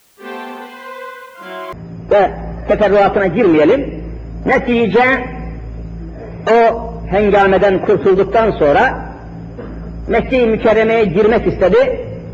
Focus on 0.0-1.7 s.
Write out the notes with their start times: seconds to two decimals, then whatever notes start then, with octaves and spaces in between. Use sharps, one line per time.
0.21 A3 B3 G4 C5 G5 A5
0.59 B4 C5
1.36 F#3 E4 F5 C6